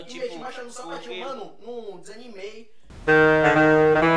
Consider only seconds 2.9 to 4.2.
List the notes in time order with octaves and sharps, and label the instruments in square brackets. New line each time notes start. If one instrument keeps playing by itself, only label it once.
[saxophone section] D#3
D3
D#3
D#3
E3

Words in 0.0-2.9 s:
isso. Tipo, e mete marcha no sapatinho, mano. Não desanimei.